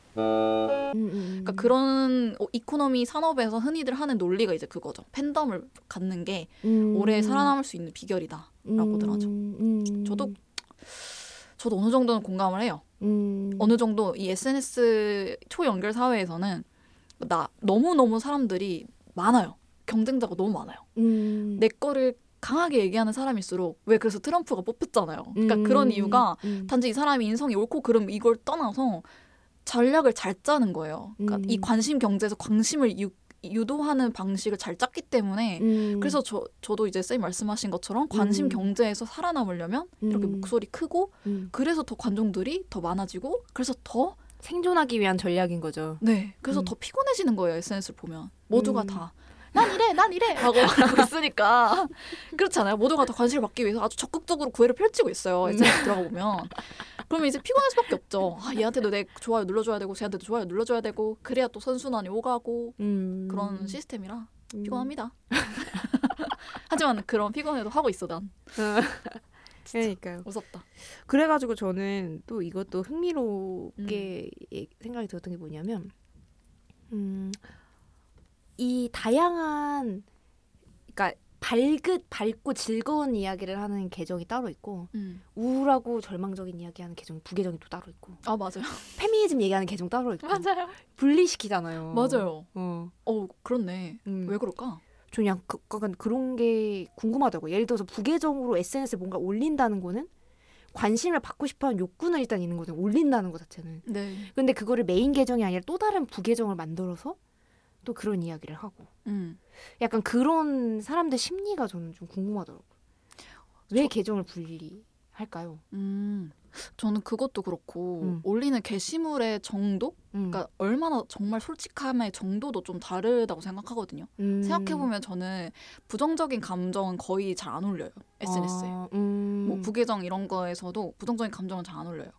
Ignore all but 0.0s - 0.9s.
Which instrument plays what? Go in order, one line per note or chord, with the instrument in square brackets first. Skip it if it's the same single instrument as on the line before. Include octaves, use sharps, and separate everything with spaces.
[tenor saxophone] A2
C#4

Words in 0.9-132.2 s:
음, 음, 음. 그러니까 그런 어, economy 산업에서 흔히들 하는 논리가 이제 그거죠. 팬덤을 갖는 게 음. 오래 살아남을 수 있는 비결이다. 라고들 하죠. 음. 저도 저도 어느 정도는 공감을 해요. 음. 어느 정도 이 SNS 초연결 사회에서는 나 너무 너무 사람들이 많아요. 경쟁자가 너무 많아요. 음. 내 거를 강하게 얘기하는 사람일수록 왜 그래서 트럼프가 뽑혔잖아요. 그러니까 음. 그런 이유가 음. 단지 이 사람이 인성이 옳고 그름 이걸 떠나서 전략을 잘 짜는 거예요. 그러니까 음. 이 관심 경제에서 관심을 유, 유도하는 방식을 잘 짰기 때문에 음. 그래서 저 저도 이제 쌤 말씀하신 것처럼 관심 음. 경제에서 살아남으려면 이렇게 음. 목소리 크고 음. 그래서 더 관종들이 더 많아지고 그래서 더 생존하기 위한 전략인 거죠. 네. 그래서 음. 더 피곤해지는 거예요, SNS를 보면. 모두가 음. 다. 난 이래, 난 이래! 하고 있으니까. 그렇잖아요. 모두가 다 관심을 받기 위해서 아주 적극적으로 구애를 펼치고 있어요. 음. SNS 들어가 보면. 그러면 이제 피곤할 수밖에 없죠. 아, 얘한테도 내 좋아요 눌러줘야 되고, 쟤한테도 좋아요 눌러줘야 되고, 그래야 또 선순환이 오가고, 음. 그런 시스템이라. 음. 피곤합니다. 하지만 그런 피곤해도 하고 있어 난. 그러니까요. 무섭다. 그래가지고 저는 또 이것도 흥미롭게 예- 생각이 들었던 게 뭐냐면, 음, 이 다양한, 그러니까 밝긋 밝고 즐거운 이야기를 하는 계정이 따로 있고 음. 우울하고 절망적인 이야기하는 계정 부계정이 또 따로 있고 아 맞아요. 페미니즘 얘기하는 계정 따로 있고 맞아요. 분리시키잖아요. 맞아요. 어, 어 그렇네. 음. 왜 그럴까? 저 그냥 그, 약간 그런 게 궁금하다고. 예를 들어서 부계정으로 SNS에 뭔가 올린다는 거는 관심을 받고 싶어하는 욕구는 일단 있는 거죠. 올린다는 것 자체는. 네. 근데 그거를 메인 계정이 아니라 또 다른 부계정을 만들어서 또 그런 이야기를 하고. 음. 약간 그런 사람들 심리가 저는 좀 궁금하더라고요. 왜 저- 계정을 분리할까요? 음. 저는 그것도 그렇고 음. 올리는 게시물의 정도, 음. 그러니까 얼마나 정말 솔직함의 정도도 좀 다르다고 생각하거든요. 음. 생각해 보면 저는 부정적인 감정은 거의 잘 안 올려요 SNS에. 아, 음. 뭐 부계정 이런 거에서도 부정적인 감정은 잘 안 올려요.